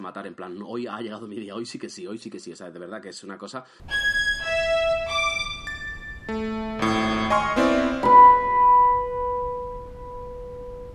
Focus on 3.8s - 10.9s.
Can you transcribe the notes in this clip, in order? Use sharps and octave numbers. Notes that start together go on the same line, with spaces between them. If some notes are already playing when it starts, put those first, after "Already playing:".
G#6
E5
D6
A6
A3
G#1 A2
D#5 G#5 C6 C#6 F6
B3 C4 E4 D5
B4 B5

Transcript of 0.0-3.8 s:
a matar, en plan, hoy ha llegado mi día, hoy sí que sí, hoy sí que sí, o sea, de verdad que es una cosa